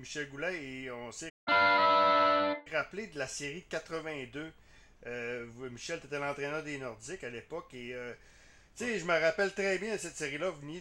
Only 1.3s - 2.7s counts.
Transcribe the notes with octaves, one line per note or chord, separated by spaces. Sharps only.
D4 B4 F5
E5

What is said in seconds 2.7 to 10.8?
rappelé de la série 82. Euh, Michel, tu étais l'entraîneur des Nordiques à l'époque et euh, tu sais, je me rappelle très bien de cette série-là. Vous veniez